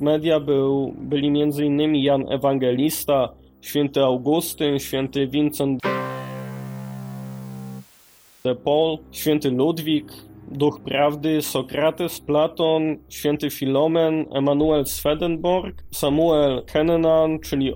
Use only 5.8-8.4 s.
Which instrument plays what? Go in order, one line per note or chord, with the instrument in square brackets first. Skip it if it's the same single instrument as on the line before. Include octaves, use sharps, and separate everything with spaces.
[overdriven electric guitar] C2 [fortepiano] G3 C4 G4